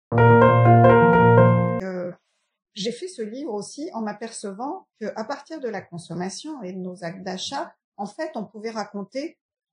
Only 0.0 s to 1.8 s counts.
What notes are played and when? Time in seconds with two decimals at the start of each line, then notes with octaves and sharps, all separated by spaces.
0.12 A#2
0.18 A#4
0.30 A#2
0.41 C5
0.48 A#2
0.65 A#3 F4
0.84 A#3 C5
0.89 A#4
1.01 F3
1.13 A#4
1.19 A#2
1.37 F3 C5
1.55 A#3